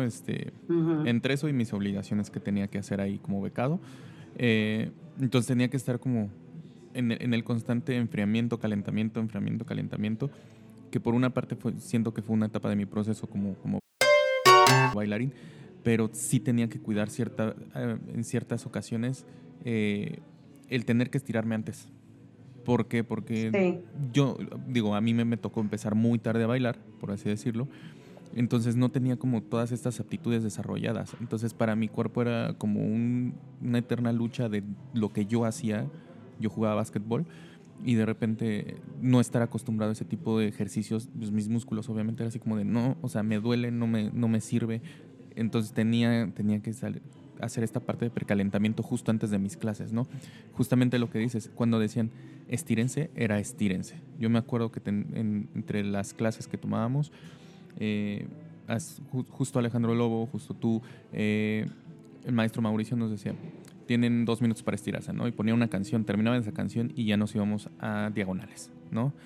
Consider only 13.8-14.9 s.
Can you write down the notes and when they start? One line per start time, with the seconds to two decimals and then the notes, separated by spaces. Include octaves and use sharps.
14.01 C5
14.46 F#4 A#4 A#5
14.67 C3 A5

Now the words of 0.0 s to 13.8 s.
Este, Entre eso y mis obligaciones que tenía que hacer ahí como becado. Eh, entonces tenía que estar como en en el constante enfriamiento, calentamiento, enfriamiento, calentamiento que por una parte fue, siento que fue una etapa de mi proceso como, como